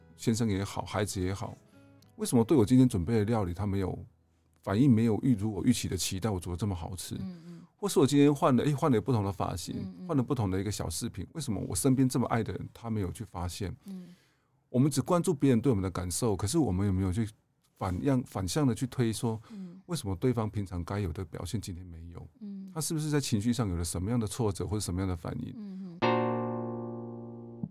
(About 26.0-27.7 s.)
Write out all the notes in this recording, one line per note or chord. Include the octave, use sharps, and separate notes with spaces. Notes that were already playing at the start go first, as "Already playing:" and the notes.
A#2 D4 F#4 C5 A#5